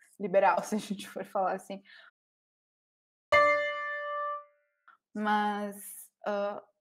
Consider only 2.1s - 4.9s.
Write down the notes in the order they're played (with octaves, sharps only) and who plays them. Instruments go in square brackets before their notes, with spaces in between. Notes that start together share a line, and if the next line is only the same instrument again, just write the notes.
[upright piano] D5 C7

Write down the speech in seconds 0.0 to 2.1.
liberal, se a gente for falar assim,